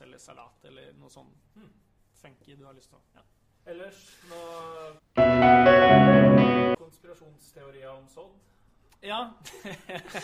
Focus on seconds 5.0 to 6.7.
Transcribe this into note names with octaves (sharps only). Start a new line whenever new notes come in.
B2 E5
B3 F#5
F#4 C#5
F#5
C#2 E5
C#5
B2
C#5
B3